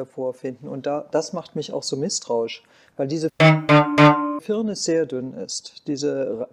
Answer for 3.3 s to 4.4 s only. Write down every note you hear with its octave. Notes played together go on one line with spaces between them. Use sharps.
D#3
D3
D3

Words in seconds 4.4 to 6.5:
Firnis sehr dünn ist. Diese,